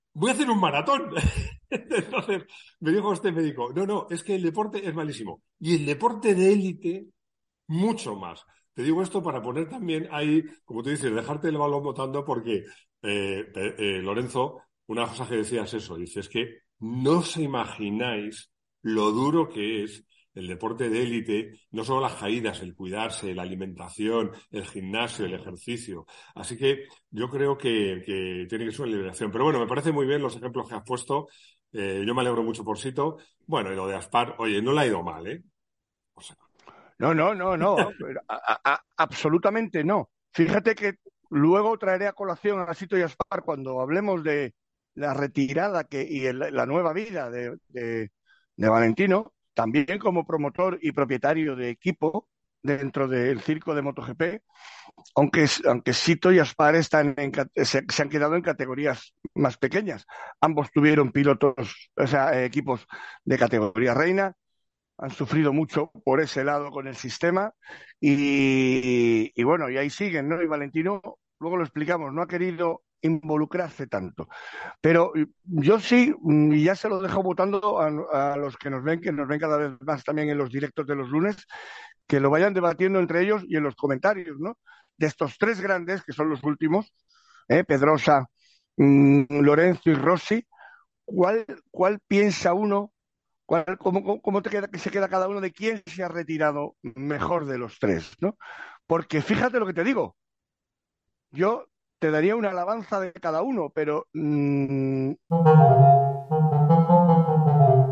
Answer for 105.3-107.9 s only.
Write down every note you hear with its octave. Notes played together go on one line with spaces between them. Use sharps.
E3
D#3
C#3
C3
C#3
D#3
D3
E3
F3
E3
D#3
D3
C#3
C3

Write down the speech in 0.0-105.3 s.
voy a hacer un maratón. Entonces, me dijo este médico, no, no, es que el deporte es malísimo. Y el deporte de élite, mucho más. Te digo esto para poner también ahí, como tú dices, dejarte el balón botando porque eh, eh, Lorenzo, una cosa que decías eso, dices que no os imagináis lo duro que es el deporte de élite, no solo las caídas, el cuidarse, la alimentación, el gimnasio, el ejercicio. Así que yo creo que, tiene que ser una liberación. Pero bueno, me parece muy bien los ejemplos que has puesto. Eh, yo me alegro mucho por Sito. Bueno, y lo de Aspar, oye, no le ha ido mal, ¿eh? No, no, no, no, absolutamente no. Fíjate que luego traeré a colación a Sito y Aspar cuando hablemos de la retirada que, y la nueva vida de, Valentino, también como promotor y propietario de equipo dentro del circo de MotoGP, aunque, aunque Sito y Aspar están se, han quedado en categorías más pequeñas. Ambos tuvieron pilotos, o sea, equipos de categoría reina, han sufrido mucho por ese lado con el sistema y, bueno, y ahí siguen, ¿no? Y Valentino, luego lo explicamos, no ha querido involucrarse tanto. Pero yo sí, y ya se lo dejo votando a, a, los que nos ven, que nos ven cada vez más también en los directos de los lunes, que lo vayan debatiendo entre ellos y en los comentarios, ¿no? De estos tres grandes, que son los últimos, ¿eh? Pedrosa, mm, Lorenzo y Rossi, ¿cuál, ¿cuál piensa uno cómo, te queda, se queda cada uno de quién se ha retirado mejor de los tres, ¿no? Porque fíjate lo que te digo. Yo te daría una alabanza de cada uno, pero mm,